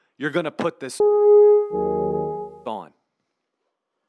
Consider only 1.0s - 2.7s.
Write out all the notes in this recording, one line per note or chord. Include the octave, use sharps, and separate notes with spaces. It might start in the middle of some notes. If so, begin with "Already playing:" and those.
Already playing: G#4
D#2 D#3 F#3 G#4
G#4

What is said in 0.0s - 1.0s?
you're going to put this